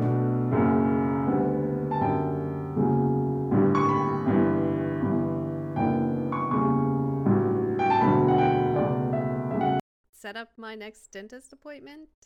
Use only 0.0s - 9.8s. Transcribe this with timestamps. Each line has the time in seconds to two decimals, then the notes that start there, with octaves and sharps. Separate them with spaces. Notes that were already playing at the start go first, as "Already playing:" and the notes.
Already playing: B1 B2 A3 D4
0.51 F#1 F#2 C#3
1.26 D2 D3 G3 B3
1.91 A5
2.01 F#2 D3 G3 D4 G5
2.76 F#1 E2 C#3 F#3
3.51 A1 G2 D3 G3
3.75 C#6
3.89 B5
4.26 G1 G2 E3
5.01 G1 G2 E3
5.76 F#1 F#2 E3 B3 D4 G5
6.32 C#6
6.51 F#1 E2 C#3 G3 C#6
7.26 A1 G2 F#3
7.79 G5
7.90 A5
8.01 E1 D2 D3 F#3 B5
8.28 F#5
8.38 G5
8.75 C#2 B2 A3 D5
9.13 E5
9.51 E2 C#3 F#3 A3 E5
9.61 F#5